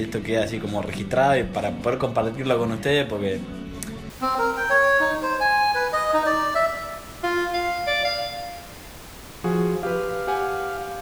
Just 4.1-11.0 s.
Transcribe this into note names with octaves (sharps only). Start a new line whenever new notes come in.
C4
A#4
G5
C#5
D#4
C5
G#5
B4
D#5
D#4
D5
E5
F4
F5
D5
F5
F3 F#4 G#4
G4 B4 F5
G4 F#5 G#5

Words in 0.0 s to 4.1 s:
esto quede así como registrado y para poder compartirlo con ustedes porque